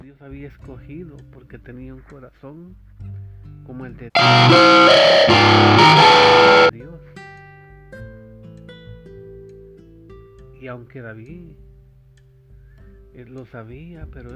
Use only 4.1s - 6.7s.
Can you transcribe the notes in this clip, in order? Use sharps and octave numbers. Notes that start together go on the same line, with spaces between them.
B2 D#3 F5
E4 C5
C#5 D#5 E5
G#2 F4
D#3 G#4 A#5
G#4 B4 F5 G5 A5